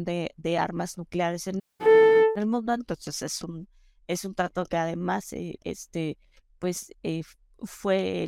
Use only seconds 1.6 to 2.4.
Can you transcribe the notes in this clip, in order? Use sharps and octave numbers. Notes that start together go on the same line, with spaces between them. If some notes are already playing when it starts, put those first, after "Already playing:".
A4